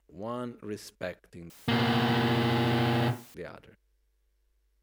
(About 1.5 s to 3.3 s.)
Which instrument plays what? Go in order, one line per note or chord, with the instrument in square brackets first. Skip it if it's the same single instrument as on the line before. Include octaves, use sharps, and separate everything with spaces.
[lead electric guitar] B2 A#3